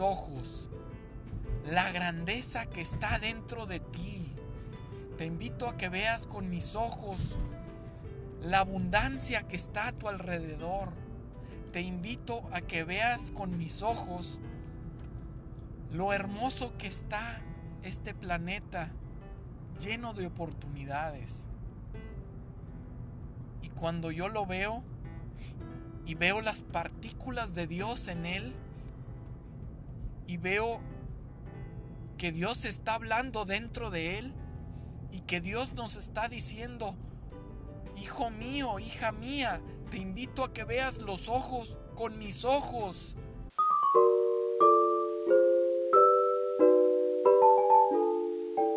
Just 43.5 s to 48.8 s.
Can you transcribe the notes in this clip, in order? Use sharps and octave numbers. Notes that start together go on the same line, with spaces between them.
D#6
D6
C#6
F#4 A#4 D5 C6
F4 A4 D5 D6
F4 G#4 C5
G4 B4 D5 E6
D#4 F#4 B4 D5
G4 B4 D5 B5
A5
G#5
A5
G#5
D4 F4 A4
E4 A4 D5 G5